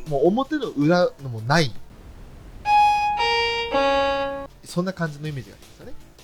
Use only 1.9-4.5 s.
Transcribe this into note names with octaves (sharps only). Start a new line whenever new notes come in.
G#5
A#4
C#4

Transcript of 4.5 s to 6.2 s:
そんな感じのイメージがありますよね。